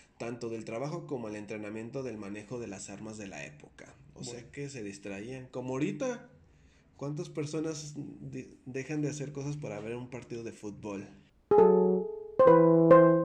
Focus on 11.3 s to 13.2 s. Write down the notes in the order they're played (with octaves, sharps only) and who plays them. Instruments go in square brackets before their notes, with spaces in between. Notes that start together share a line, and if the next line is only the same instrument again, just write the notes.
[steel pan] G#4
[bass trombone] F#3 [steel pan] A4
[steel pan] C5
[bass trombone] E3 [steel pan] B4
[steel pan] C5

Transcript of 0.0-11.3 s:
tanto del trabajo como el entrenamiento del manejo de las armas de la época. O sea que se distraían. Como ahorita, ¿cuántas personas de- dejan de hacer cosas para ver un partido de fútbol?